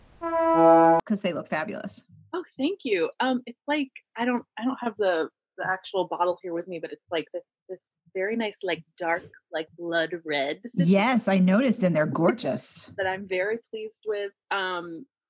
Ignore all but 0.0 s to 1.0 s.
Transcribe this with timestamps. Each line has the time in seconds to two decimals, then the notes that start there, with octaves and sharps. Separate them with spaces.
0.22 E4
0.55 E3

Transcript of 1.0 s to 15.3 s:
Because they look fabulous. Oh, thank you. Um, it's like I don't I don't have the the actual bottle here with me, but it's like this this very nice, like dark, like blood red. Yes, I noticed, and they're gorgeous. that I'm very pleased with. Um,